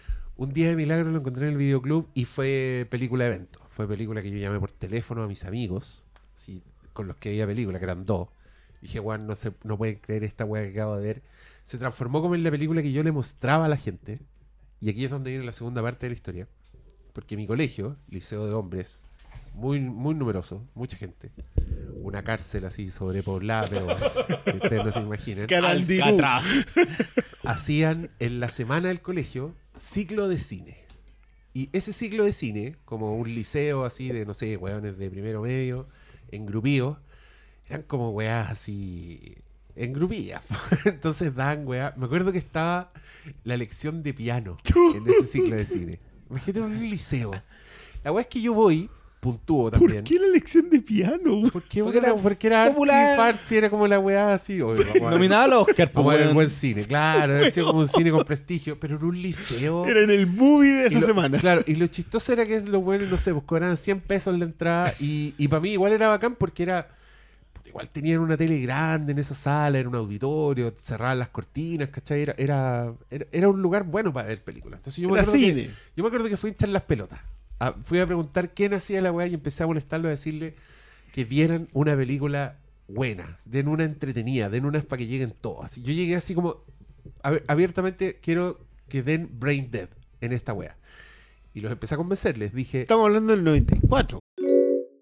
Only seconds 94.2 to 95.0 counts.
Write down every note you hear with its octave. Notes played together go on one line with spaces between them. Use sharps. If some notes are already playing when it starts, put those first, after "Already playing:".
C#4 F#4 G#4 B4 C#5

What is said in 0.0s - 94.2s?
un día de milagro lo encontré en el videoclub y fue película de evento. Fue película que yo llamé por teléfono a mis amigos, así, con los que veía película, que eran dos. Dije, Juan, no, no pueden creer esta weá que acabo de ver. Se transformó como en la película que yo le mostraba a la gente. Y aquí es donde viene la segunda parte de la historia. Porque mi colegio, liceo de hombres, muy, muy numeroso, mucha gente. Una cárcel así sobrepoblada, pero que ustedes no se imaginan Carandinú. Alcatraz. hacían en la semana del colegio ciclo de cine. Y ese ciclo de cine, como un liceo así de, no sé, weones de primero medio, en grupillos, eran como weas así, en grupillas. Entonces dan weas. Me acuerdo que estaba la lección de piano en ese ciclo de cine. Imagínate en un liceo. La wea es que yo voy, puntúo ¿Por también. qué la lección de piano? ¿Por qué? Porque era, era porque era artsy, popular. farsi, era como la weá así. Nominada al Oscar. Vamos a ver el pues, buen cine, claro, ser como un cine con prestigio, pero en un liceo. Era en el movie de esa lo- semana. Claro, y lo chistoso era que los buenos, no sé, pues cobraban 100 pesos la entrada y, y para mí igual era bacán porque era. Igual tenían una tele grande en esa sala, era un auditorio, cerraban las cortinas, ¿cachai? Era, era, era, era un lugar bueno para ver películas. Entonces yo me acuerdo que- cine. yo me acuerdo que fui a echar las pelotas. Ah, fui a preguntar quién hacía la weá y empecé a molestarlo a decirle que dieran una película buena, den una entretenida, den unas para que lleguen todas. Yo llegué así como a abiertamente quiero que den Brain Dead en esta weá. Y los empecé a convencer, les dije, Estamos hablando del 94.